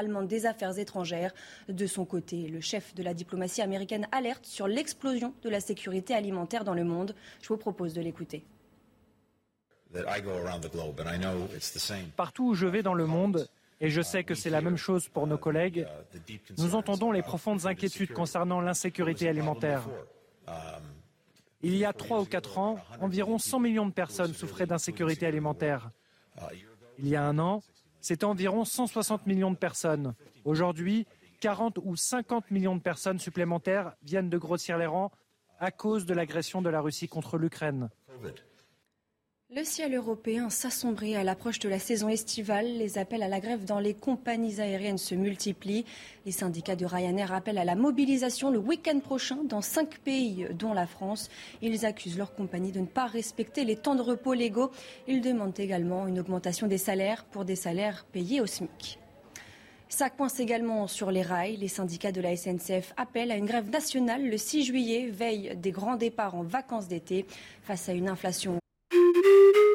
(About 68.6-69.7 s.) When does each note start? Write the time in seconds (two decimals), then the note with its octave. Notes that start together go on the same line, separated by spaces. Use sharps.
68.92 F4
69.14 F4
69.23 G4
69.54 G#4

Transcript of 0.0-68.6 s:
allemande des Affaires étrangères. De son côté, le chef de la diplomatie américaine alerte sur l'explosion de la sécurité alimentaire dans le monde. Je vous propose de l'écouter. Partout où je vais dans le monde, et je sais que c'est la même chose pour nos collègues, nous entendons les profondes inquiétudes concernant l'insécurité alimentaire. Il y a trois ou quatre ans, environ 100 millions de personnes souffraient d'insécurité alimentaire. Il y a un an, c'était environ 160 millions de personnes. Aujourd'hui, 40 ou 50 millions de personnes supplémentaires viennent de grossir les rangs à cause de l'agression de la Russie contre l'Ukraine. Le ciel européen s'assombrit à l'approche de la saison estivale. Les appels à la grève dans les compagnies aériennes se multiplient. Les syndicats de Ryanair appellent à la mobilisation le week-end prochain dans cinq pays, dont la France. Ils accusent leur compagnie de ne pas respecter les temps de repos légaux. Ils demandent également une augmentation des salaires pour des salaires payés au SMIC. Ça coince également sur les rails. Les syndicats de la SNCF appellent à une grève nationale le 6 juillet, veille des grands départs en vacances d'été. Face à une inflation